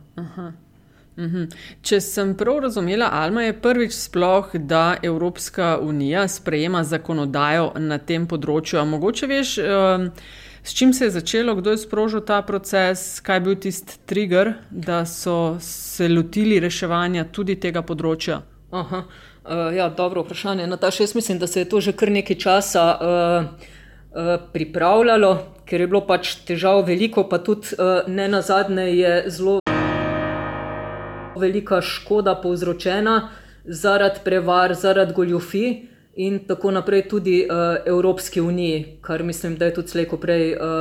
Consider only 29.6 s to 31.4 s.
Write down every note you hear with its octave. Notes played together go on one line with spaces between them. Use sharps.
G#1 A#2 D#4 D#5